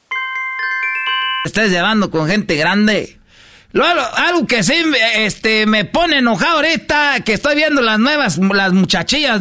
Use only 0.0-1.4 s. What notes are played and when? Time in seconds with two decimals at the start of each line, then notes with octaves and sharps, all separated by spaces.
0.11 C6 G6 C7
0.36 C7
0.59 C6 A6
0.63 G6
0.71 C7
0.83 D7
0.95 E7
1.06 C6 G6 F#7
1.22 F#7